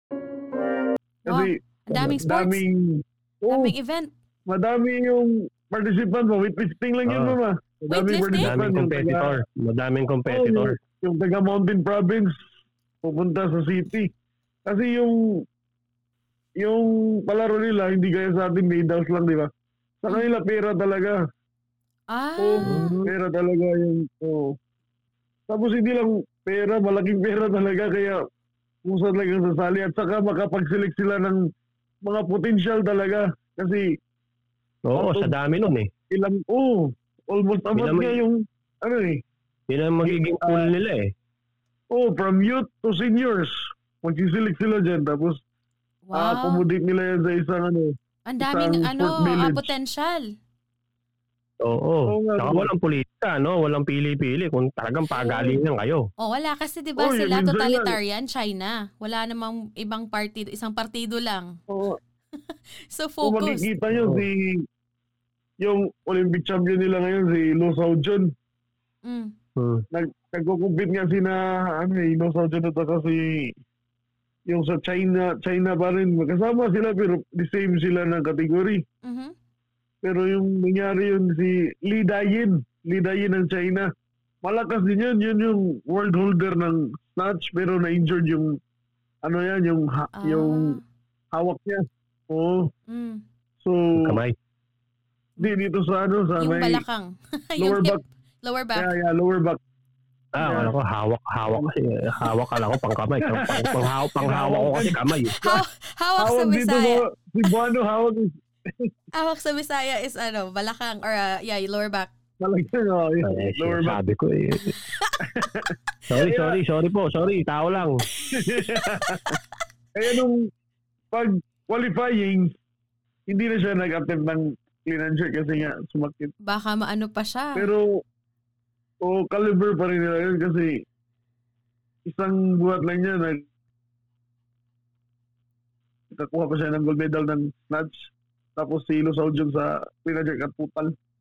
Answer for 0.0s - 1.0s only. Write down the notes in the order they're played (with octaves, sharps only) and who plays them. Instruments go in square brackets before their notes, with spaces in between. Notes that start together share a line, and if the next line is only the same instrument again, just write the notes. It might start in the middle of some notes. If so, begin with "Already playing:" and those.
[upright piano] C#4 C#5
[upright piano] C4 C5 [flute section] G4 A#4 D5 F5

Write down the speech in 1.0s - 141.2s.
kasi Ang daming sports. daming oh, Daming event. madami yung participant mo weightlifting lang yun Ah. mama madaming Weightlifting? Madaming yung competitor. Madaming competitor. oh, yung, yung taga mountain province pupunta sa city kasi yung yung palaro nila hindi gaya sa atin medals lang di ba sa kanila pera talaga Ah. oh, pera talaga yung oh. Tapos hindi lang pera, malaking pera talaga kaya kung saan lang sasali at saka makapag-select sila ng mga potential talaga kasi Oo, sa dami nun eh. ilang, oh, almost about Ilang- nga yung, ano eh, Yun ang magiging Ah. pool nila eh. oh, from youth to seniors, magsiselect sila dyan, tapos Wow. accommodate nila yan sa isang ano, Ang daming ano, ah, village. potential. Oo. Oo nga, Saka diba? walang politika, no? Walang pili-pili. Kung talagang pagalingan kayo. Oh, wala kasi 'di ba Oh, sila totalitarian China. Wala namang ibang partido, isang partido lang. oh, So kung focus. makikita nyo Oo. si, yung Olympic champion nila ngayon, si Lo Sao Jun, Mm. Hmm. nag, nagkukumpit nga si na, ano eh, Lo Sao Jun at saka si, yung sa China, China pa rin, magkasama sila pero the same sila ng category. Mhm. Pero yung nangyari yun si Li Dayin, Li Dayin ng China. Malakas din yun, yun yung world holder ng snatch pero na-injured yung ano yan, yung ha- Ah. yung hawak niya. Oo. Mm. So, Kamay. Di dito sa ano, sa Yung may balakang. lower Yung hip- back. Lower back. Yeah, yeah, lower back. Ah, Yeah. ano ko, hawak, hawak kasi. Hawak ka lang ko, pang kamay. Pang, pang, pang, hawak, pang hawak ko kasi kamay. eh. Haw- hawak sa Hawak dito Bisaya. sa, si Buano hawak is Hawak sa Bisaya is ano, balakang or uh, yeah, lower back. talaga, yeah, Eh, lower back. sabi ko eh. sorry, sorry, sorry po. Sorry, tao lang. Kaya nung pag qualifying, hindi na siya nag-attempt ng jerk kasi nga sumakit. Baka maano pa siya. Pero, o caliber pa rin nila yun kasi isang buhat lang niya nag nakakuha pa siya ng gold medal ng snatch. Tapos si Lo Saljun sa jerk at putal.